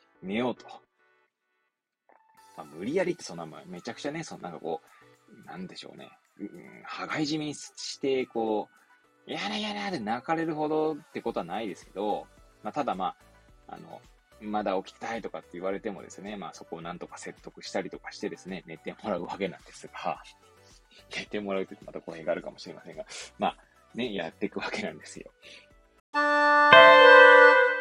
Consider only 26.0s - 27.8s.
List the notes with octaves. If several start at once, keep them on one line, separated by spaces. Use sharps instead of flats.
D4 A5
C5 E5
B4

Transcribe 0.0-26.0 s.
寝ようと。まあ、無理やりってそんな、めちゃくちゃね、そんなんかこう、なんでしょうね。うん、羽交い締めにして、こう、やらやらって泣かれるほどってことはないですけど、まあ、ただまあ、あの、まだ起きたいとかって言われてもですね、まあそこをなんとか説得したりとかしてですね、寝てもらうわけなんですが、寝てもらうときまた語弊があるかもしれませんが、まあね、やっていくわけなんですよ。